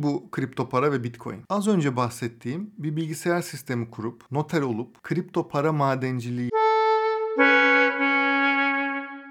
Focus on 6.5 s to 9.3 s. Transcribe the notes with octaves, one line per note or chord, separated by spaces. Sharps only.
A4
C#4 B4
C#4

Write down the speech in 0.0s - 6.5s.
bu kripto para ve bitcoin? Az önce bahsettiğim bir bilgisayar sistemi kurup, noter olup, kripto para madenciliği